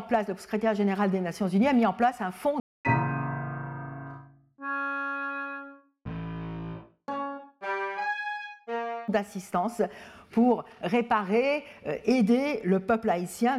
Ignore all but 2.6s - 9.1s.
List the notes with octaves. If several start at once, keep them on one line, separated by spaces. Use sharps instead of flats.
A1 A#2 C#3 A#5 B6 D#7
C#4
A1
C#4
G3
G#5
A#3